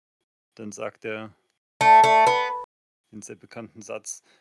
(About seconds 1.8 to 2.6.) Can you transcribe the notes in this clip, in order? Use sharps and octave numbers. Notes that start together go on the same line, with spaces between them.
A3
A3
B3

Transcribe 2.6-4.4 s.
den sehr bekannten Satz,